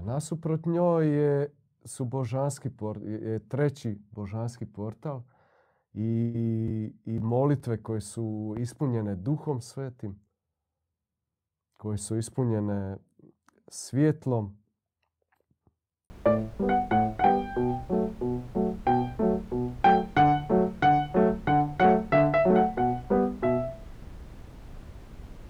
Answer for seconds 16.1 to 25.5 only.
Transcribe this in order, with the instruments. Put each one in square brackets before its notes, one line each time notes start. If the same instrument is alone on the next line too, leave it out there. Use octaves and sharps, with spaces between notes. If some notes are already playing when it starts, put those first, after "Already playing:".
[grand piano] A2 D5
G3 B3
F#5
A2 F#5
F#5
G3 B3 G5
B2
F#3 A3
B2
F#3 A3
B2 G5
F#3 A3
B2
F#3 A3 G5
D3 F#5
F#3 A3
D3 F#5
F#3 A3
D3 F#5
F#3 A3 F#5
D3 E5
E5
F#3 A3
F#5
B2 F#5
G3 B3
B2 E5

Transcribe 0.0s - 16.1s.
nasuprot njoj je, su božanski je treći božanski portal i, i molitve koje su ispunjene duhom svetim, koje su ispunjene svjetlom,